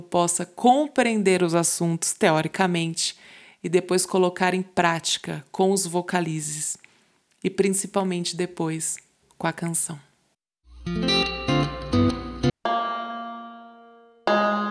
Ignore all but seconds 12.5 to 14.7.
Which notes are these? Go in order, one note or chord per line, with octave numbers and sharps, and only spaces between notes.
A#3
G#3